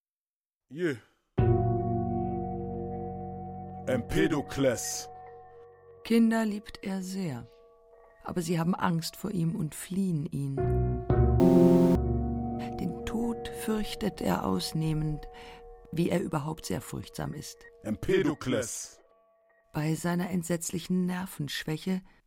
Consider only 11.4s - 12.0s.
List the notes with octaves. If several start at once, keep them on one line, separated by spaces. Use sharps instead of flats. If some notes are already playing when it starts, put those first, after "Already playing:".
Already playing: C3 F3 F#3
F3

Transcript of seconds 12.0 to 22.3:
Den Tod fürchtet er ausnehmend, wie er überhaupt sehr furchtsam ist. Empedokles. Bei seiner entsetzlichen Nervenschwäche